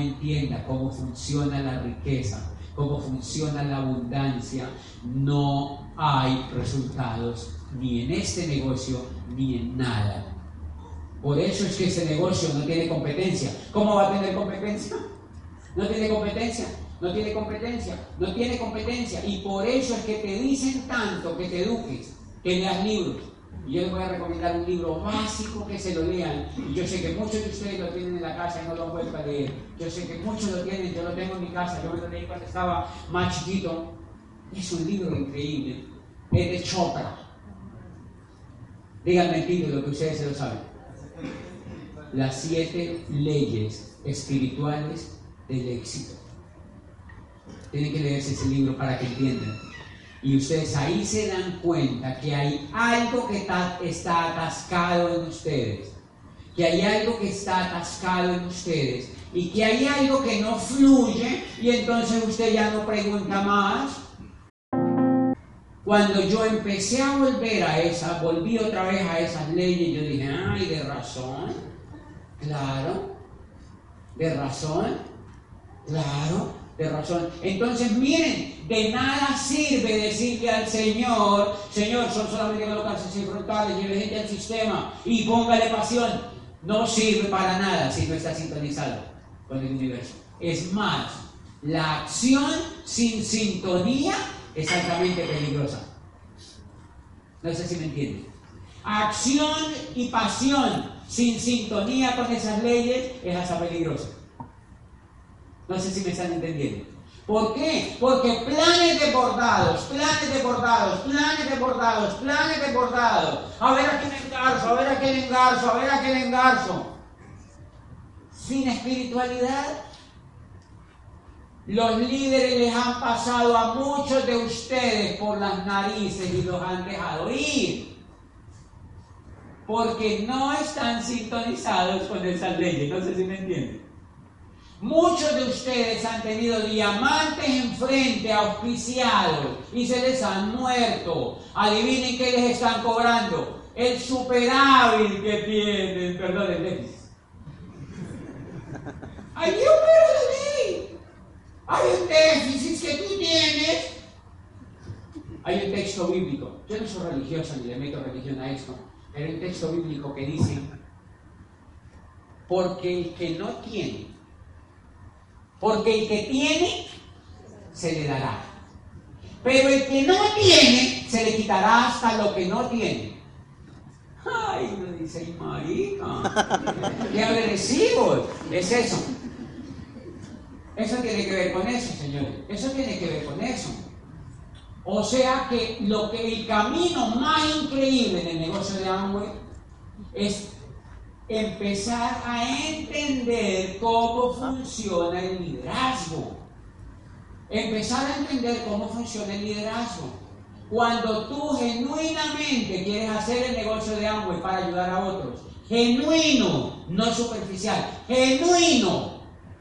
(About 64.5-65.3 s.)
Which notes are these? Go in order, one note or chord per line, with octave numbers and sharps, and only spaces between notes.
A#2 F3 C4
C4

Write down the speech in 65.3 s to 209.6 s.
Cuando yo empecé a volver a esa, volví otra vez a esas leyes, yo dije, ay, de razón, claro, de razón, claro, de razón. Entonces, miren, de nada sirve decirle al Señor, Señor, son solamente colocarse sin frontales, lleve gente al sistema y póngale pasión. No sirve para nada si no está sintonizado con el universo. Es más, la acción sin sintonía es altamente peligrosa. No sé si me entienden. Acción y pasión sin sintonía con esas leyes es hasta peligrosa. No sé si me están entendiendo. ¿Por qué? Porque planes de bordados, planes de bordados, planes de bordados, planes de bordados. A ver a quién engarzo, a ver a quién engarzo, a ver a quién engarzo. Sin espiritualidad, los líderes les han pasado a muchos de ustedes por las narices y los han dejado ir. Porque no están sintonizados con esas leyes. No sé si me entienden. Muchos de ustedes han tenido diamantes enfrente, auspiciados, y se les han muerto. Adivinen qué les están cobrando. El superávit que tienen, perdón, el déficit. ¡Ay, Dios mío! Hay un déficit que tú tienes. Hay un texto bíblico. Yo no soy religioso ni le meto religión a esto. Pero hay un texto bíblico que dice, porque el que no tiene, porque el que tiene, se le dará. Pero el que no tiene, se le quitará hasta lo que no tiene. Ay, me dice, marica, qué agresivos. Es eso. Eso tiene que ver con eso, señores. Eso tiene que ver con eso. O sea que lo que el camino más increíble en el negocio de Amway es empezar a entender cómo funciona el liderazgo. Empezar a entender cómo funciona el liderazgo. Cuando tú genuinamente quieres hacer el negocio de Amway para ayudar a otros, genuino, no superficial, genuino,